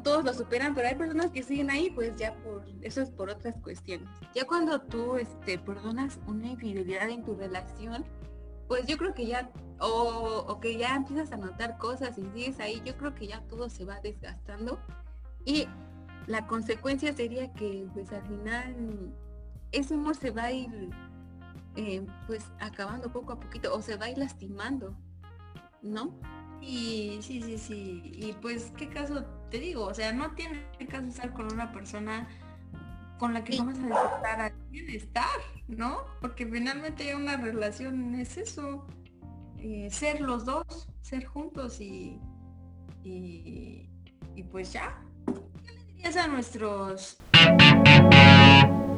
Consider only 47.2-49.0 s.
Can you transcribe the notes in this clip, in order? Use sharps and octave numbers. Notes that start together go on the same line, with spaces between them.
G2 E3 F3 A3 C#4
D3
D3
C#3